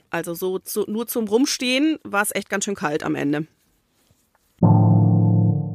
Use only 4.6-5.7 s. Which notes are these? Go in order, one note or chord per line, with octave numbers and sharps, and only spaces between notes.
A2 D3 D#3 F3